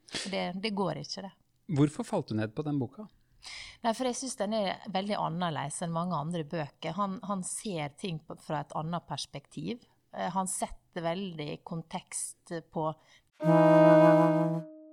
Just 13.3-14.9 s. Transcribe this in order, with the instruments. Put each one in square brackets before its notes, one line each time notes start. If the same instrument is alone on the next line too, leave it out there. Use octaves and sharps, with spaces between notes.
[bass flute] E3 [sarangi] D#4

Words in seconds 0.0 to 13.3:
Det, det går ikke, det. Hvorfor falt du ned på den boka? Nei, for jeg syns den er veldig annerledes enn mange andre bøker. Han, han ser ting fra et annet perspektiv. Han setter veldig kontekst på